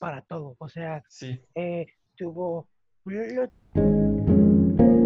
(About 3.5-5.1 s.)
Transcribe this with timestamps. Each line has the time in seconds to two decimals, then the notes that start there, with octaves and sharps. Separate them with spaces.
3.75 G#1 G#2 G#3 C#4
4.27 F2 D#3 G#3 C#4
4.79 F2 F3 A#3 C#4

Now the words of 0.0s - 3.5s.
para todo, o sea, sí. Eh, tuvo, lo,